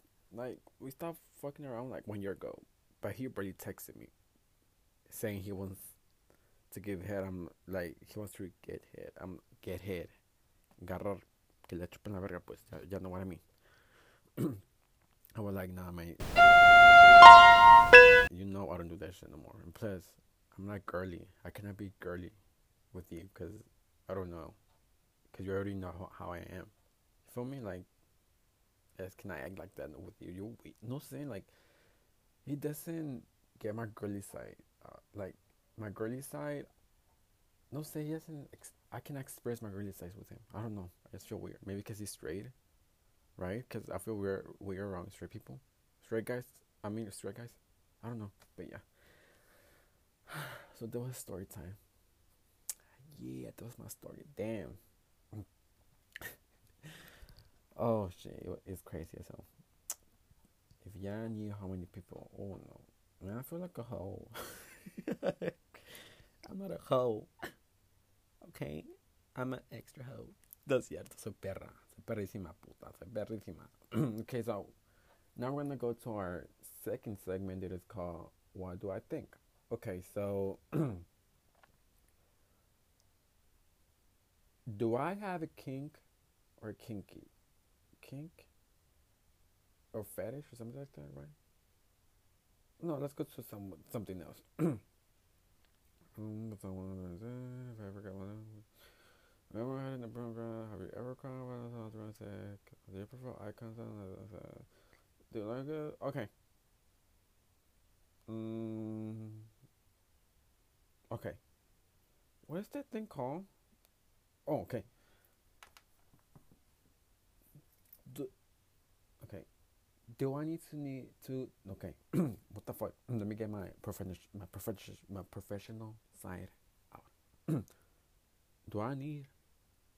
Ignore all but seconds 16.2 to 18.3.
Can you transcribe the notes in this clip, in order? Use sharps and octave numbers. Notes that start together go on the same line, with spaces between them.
F5
A#5 C6
B4 G#6 E7